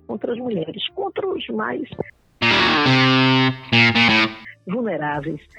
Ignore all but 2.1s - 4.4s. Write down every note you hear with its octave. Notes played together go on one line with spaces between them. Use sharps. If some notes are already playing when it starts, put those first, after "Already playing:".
A#2
G3
F#3
D#3
D3
C3
A#2
A#2
A2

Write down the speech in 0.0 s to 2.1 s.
e contra as mulheres, contra os mais